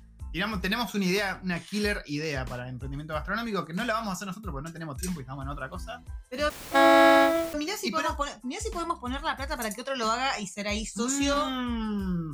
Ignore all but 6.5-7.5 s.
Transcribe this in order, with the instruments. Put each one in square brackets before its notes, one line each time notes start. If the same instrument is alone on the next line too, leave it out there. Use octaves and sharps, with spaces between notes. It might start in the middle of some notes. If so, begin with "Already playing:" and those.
[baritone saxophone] C#4 [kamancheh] E4